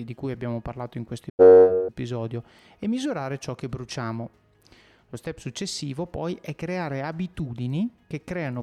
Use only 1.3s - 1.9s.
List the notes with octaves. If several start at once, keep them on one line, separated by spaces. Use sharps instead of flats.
F#2